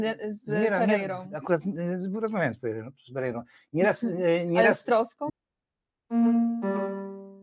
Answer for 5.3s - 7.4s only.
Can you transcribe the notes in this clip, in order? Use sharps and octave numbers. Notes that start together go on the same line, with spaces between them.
A#3
G3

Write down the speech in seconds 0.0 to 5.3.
z nie, nie, Pereirą? Akurat y, rozmawiałem z Pereirą. Z Pereirą. Nieraz, Ale nieraz, z troską?